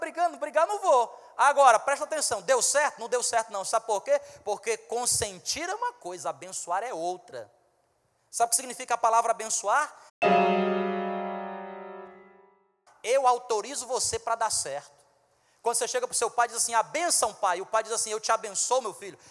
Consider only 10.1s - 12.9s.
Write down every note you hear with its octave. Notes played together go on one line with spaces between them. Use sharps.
F#3 G3 G#4 D#5 F5 E7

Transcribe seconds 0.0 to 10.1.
brigando, brigar não vou. Agora, presta atenção, deu certo? Não deu certo não. Sabe por quê? Porque consentir é uma coisa, abençoar é outra. Sabe o que significa a palavra abençoar?